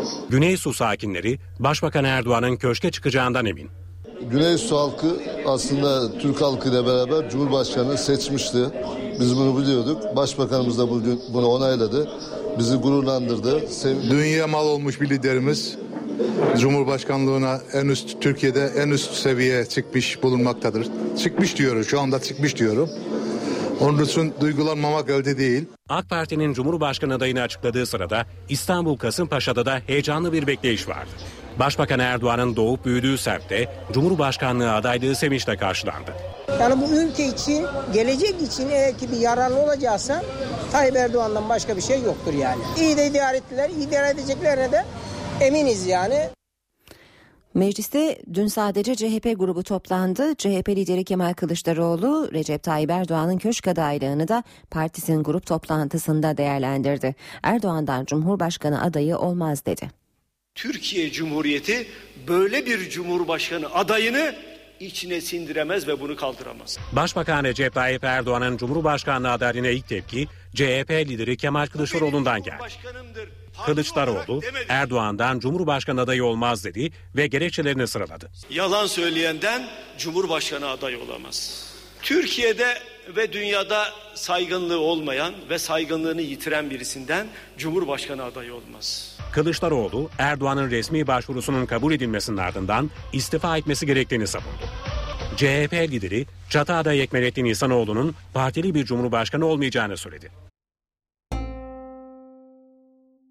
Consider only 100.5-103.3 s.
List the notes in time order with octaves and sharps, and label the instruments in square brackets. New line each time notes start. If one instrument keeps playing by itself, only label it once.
[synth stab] A1 [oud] C4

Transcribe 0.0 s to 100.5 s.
Güneysu sakinleri Başbakan Erdoğan'ın köşke çıkacağından emin. Güneysu halkı aslında Türk halkıyla beraber Cumhurbaşkanı seçmişti. Biz bunu biliyorduk. Başbakanımız da bugün bunu onayladı. Bizi gururlandırdı. Sev- Dünya mal olmuş bir liderimiz Cumhurbaşkanlığına en üst Türkiye'de en üst seviyeye çıkmış bulunmaktadır. Çıkmış diyorum şu anda çıkmış diyorum. Onun için duygulanmamak elde değil. AK Parti'nin Cumhurbaşkanı adayını açıkladığı sırada İstanbul Kasımpaşa'da da heyecanlı bir bekleyiş vardı. Başbakan Erdoğan'ın doğup büyüdüğü semtte Cumhurbaşkanlığı adaylığı sevinçle karşılandı. Yani bu ülke için, gelecek için eğer ki bir yararlı olacaksa Tayyip Erdoğan'dan başka bir şey yoktur yani. İyi de idare ettiler, iyi idare edeceklerine de eminiz yani. Mecliste dün sadece CHP grubu toplandı. CHP lideri Kemal Kılıçdaroğlu Recep Tayyip Erdoğan'ın köşk adaylığını da partisinin grup toplantısında değerlendirdi. Erdoğan'dan Cumhurbaşkanı adayı olmaz dedi. Türkiye Cumhuriyeti böyle bir cumhurbaşkanı adayını içine sindiremez ve bunu kaldıramaz. Başbakan Recep Tayyip Erdoğan'ın Cumhurbaşkanlığı adaylığına ilk tepki CHP lideri Kemal Kılıçdaroğlu'ndan geldi. Kılıçdaroğlu Erdoğan'dan Cumhurbaşkanı adayı olmaz dedi ve gerekçelerini sıraladı. Yalan söyleyenden Cumhurbaşkanı adayı olamaz. Türkiye'de ve dünyada saygınlığı olmayan ve saygınlığını yitiren birisinden Cumhurbaşkanı adayı olmaz. Kılıçdaroğlu Erdoğan'ın resmi başvurusunun kabul edilmesinin ardından istifa etmesi gerektiğini savundu. CHP lideri çatı adayı Ekmelettin İhsanoğlu'nun partili bir cumhurbaşkanı olmayacağını söyledi.